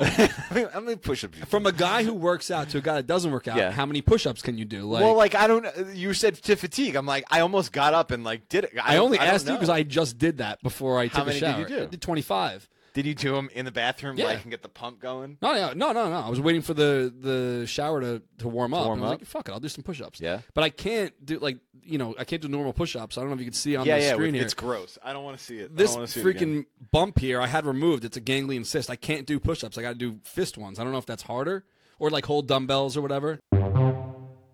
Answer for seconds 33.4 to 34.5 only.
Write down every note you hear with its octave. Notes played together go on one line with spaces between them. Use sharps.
G2
C3